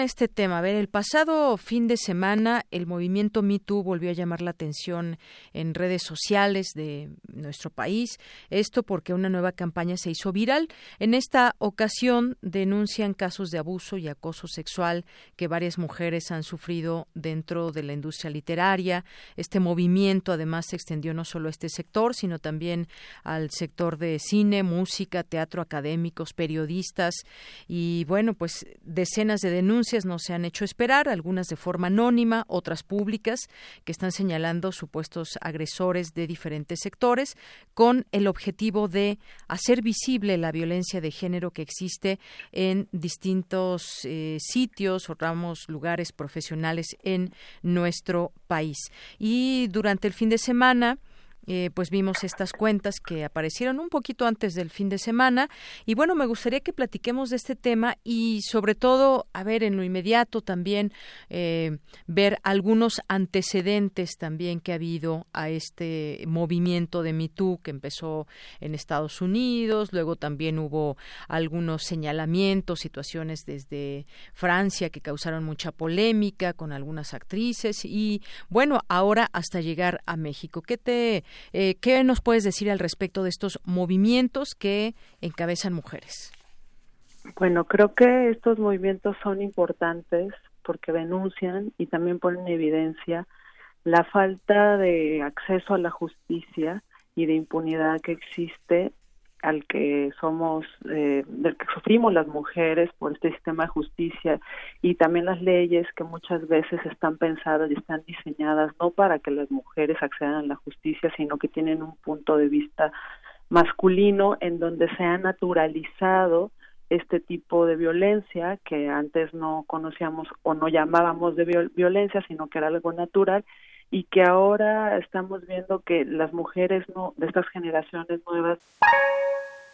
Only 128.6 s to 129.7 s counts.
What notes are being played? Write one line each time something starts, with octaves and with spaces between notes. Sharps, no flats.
G#5
A#5
C#5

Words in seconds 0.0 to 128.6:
este tema. A ver, el pasado fin de semana el movimiento Me volvió a llamar la atención en redes sociales de nuestro país. Esto porque una nueva campaña se hizo viral. En esta ocasión denuncian casos de abuso y acoso sexual que varias mujeres han sufrido dentro de la industria literaria. Este movimiento además se extendió no solo a este sector, sino también al sector de cine, música, teatro académicos, periodistas y bueno, pues decenas de denuncias no se han hecho esperar, algunas de forma anónima, otras públicas, que están señalando supuestos agresores de diferentes sectores, con el objetivo de hacer visible la violencia de género que existe en distintos eh, sitios o ramos, lugares profesionales en nuestro país. Y durante el fin de semana, eh, pues vimos estas cuentas que aparecieron un poquito antes del fin de semana. Y bueno me gustaría que platiquemos de este tema y sobre todo a ver en lo inmediato también eh, ver algunos antecedentes también que ha habido a este movimiento de MeToo que empezó en Estados Unidos. Luego también hubo algunos señalamientos situaciones desde Francia que causaron mucha polémica con algunas actrices. Y bueno ahora hasta llegar a México. Qué te eh, ¿Qué nos puedes decir al respecto de estos movimientos que encabezan mujeres? Bueno, creo que estos movimientos son importantes porque denuncian y también ponen en evidencia la falta de acceso a la justicia y de impunidad que existe al que somos, eh, del que sufrimos las mujeres por este sistema de justicia y también las leyes que muchas veces están pensadas y están diseñadas no para que las mujeres accedan a la justicia, sino que tienen un punto de vista masculino en donde se ha naturalizado este tipo de violencia que antes no conocíamos o no llamábamos de violencia, sino que era algo natural y que ahora estamos viendo que las mujeres no de estas generaciones nuevas